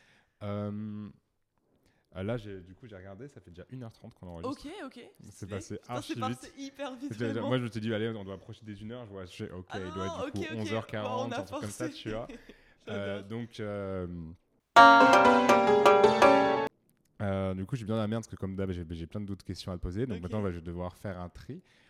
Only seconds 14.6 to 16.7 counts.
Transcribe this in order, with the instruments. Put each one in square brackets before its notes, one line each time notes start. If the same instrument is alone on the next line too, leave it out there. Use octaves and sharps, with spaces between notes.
[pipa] A#3 [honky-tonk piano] C#4 C#5
[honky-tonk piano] C4 C5
[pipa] G3
[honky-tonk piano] B3 B4
[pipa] G3 [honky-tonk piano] A#3 A#4
[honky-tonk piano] G#3 G#4
[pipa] G3 [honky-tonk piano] G#3 G#4
[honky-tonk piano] A3 A4
[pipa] G3 [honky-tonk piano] C#4 C#5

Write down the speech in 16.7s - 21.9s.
euh, du coup, j'ai bien la merde parce que, comme d'hab, j'ai j'ai plein d'autres questions à te poser. Donc, maintenant, bah, je vais devoir faire un tri.